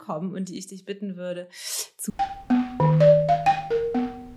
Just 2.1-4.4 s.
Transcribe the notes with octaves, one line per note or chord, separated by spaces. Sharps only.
G5
B3
D#3
D5
F5
G5
A#4
B3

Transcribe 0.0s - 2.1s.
kommen und die ich dich bitten würde zu